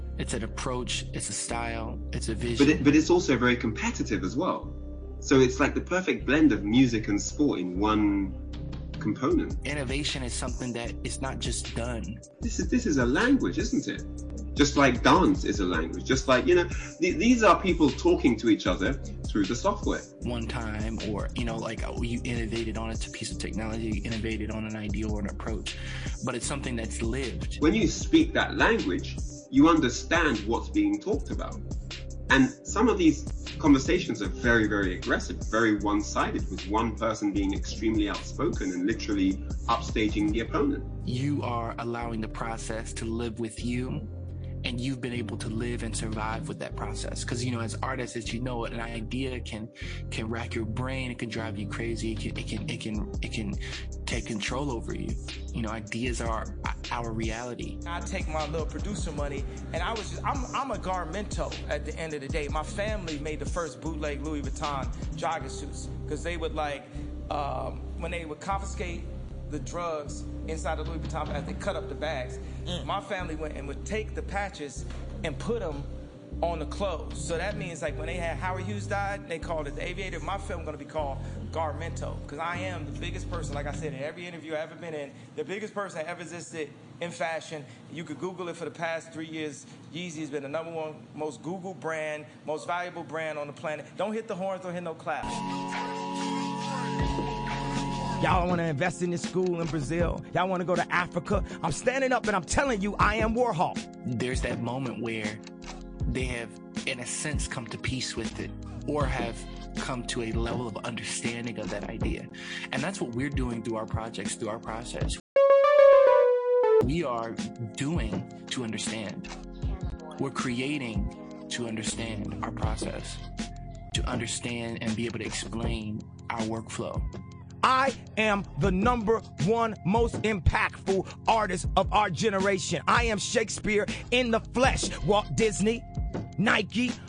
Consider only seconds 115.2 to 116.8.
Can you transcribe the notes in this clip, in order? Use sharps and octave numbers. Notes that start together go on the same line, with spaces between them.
C#5
C#5
D5
C#5
C5
B4
A4